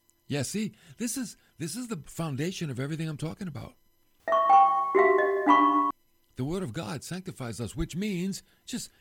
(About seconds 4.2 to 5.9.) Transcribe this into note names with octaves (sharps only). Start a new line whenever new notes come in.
E5 C#6
G5 C#6
F#4 G4 E5 F5
D#5
D4 F5 B5 C#6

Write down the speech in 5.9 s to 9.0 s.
The word of God sanctifies us, which means just